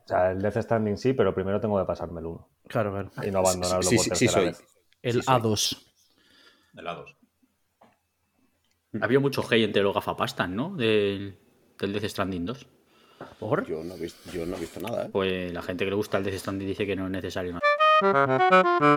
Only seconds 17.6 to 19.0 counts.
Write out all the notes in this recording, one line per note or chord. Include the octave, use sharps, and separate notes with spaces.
D5
D#5
G3
C#3
C3
F#4
F#3
F4
D3